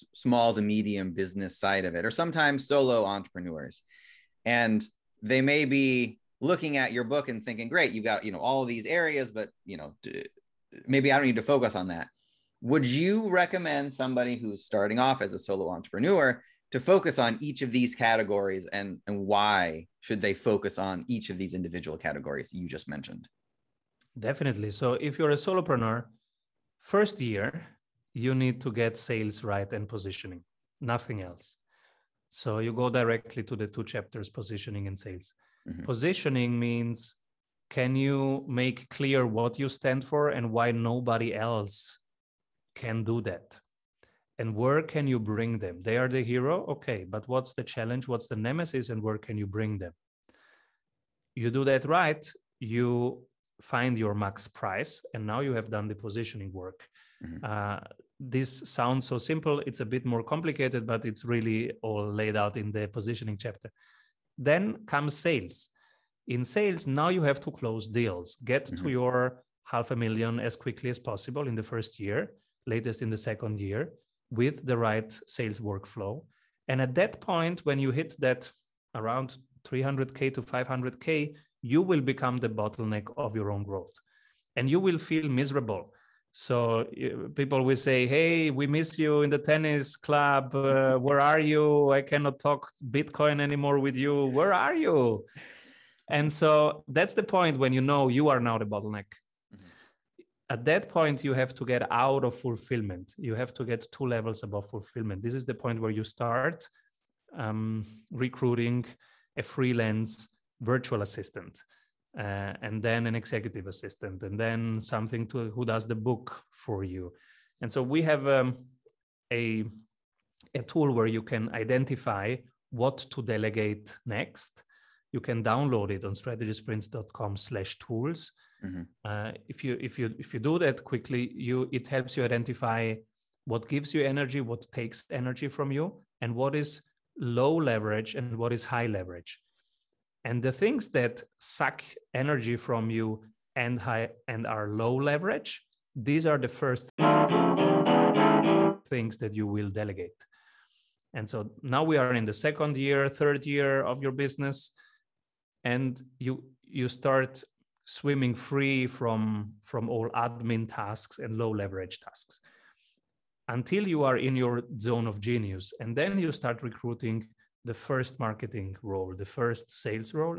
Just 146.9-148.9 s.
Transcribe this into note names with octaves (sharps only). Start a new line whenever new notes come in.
D#3 F#3 A3 D4 F4
F2 C#3 F3 A3
F2 C3 D#3 G3
C#3 E3 G#3 B3 D4
D#3 G#3 C#4 E4 A4
A2 E3 G3